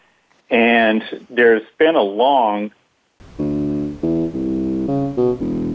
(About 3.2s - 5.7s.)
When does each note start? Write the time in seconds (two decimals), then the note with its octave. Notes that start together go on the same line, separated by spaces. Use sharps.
3.39 D2
4.03 E2
4.34 C2
4.88 C#3
5.17 B2
5.40 E1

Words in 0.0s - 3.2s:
and there's been a long